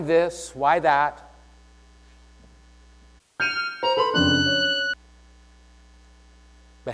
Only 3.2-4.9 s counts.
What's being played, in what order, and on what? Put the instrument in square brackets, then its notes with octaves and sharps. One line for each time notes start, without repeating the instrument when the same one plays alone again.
[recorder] F6 [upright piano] G6 C#7 D#7
[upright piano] C5 [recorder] A#5
[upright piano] A4 B4 C6 [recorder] B5
[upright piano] F#1 F2 D4 [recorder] F#6
[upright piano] C#5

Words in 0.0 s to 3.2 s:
this? Why that?